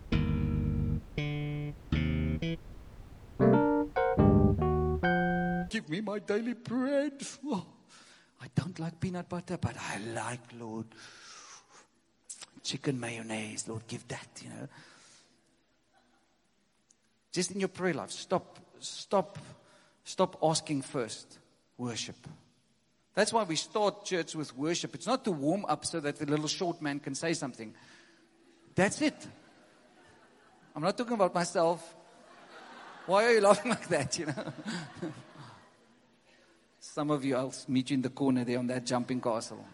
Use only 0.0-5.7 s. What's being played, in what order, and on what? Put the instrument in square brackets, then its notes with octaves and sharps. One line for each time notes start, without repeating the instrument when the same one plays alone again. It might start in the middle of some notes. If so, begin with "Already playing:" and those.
[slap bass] G1 D#2 D#3
D3
D#2 C3
E3
[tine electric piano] C3 G3 A3 A#3
D4 A#4
A#4 C5 F#5
A1 D2 G2 G#3 G4
D#2 F#4
F3 F#5 G6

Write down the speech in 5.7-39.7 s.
give me my daily bread. I don't like peanut butter, but I like, Lord, chicken mayonnaise. Lord, give that, you know. Just in your prayer life, stop, stop, stop asking first. Worship. That's why we start church with worship. It's not to warm up so that the little short man can say something. That's it. I'm not talking about myself. Why are you laughing like that, you know? Some of you, I'll meet you in the corner there on that jumping castle.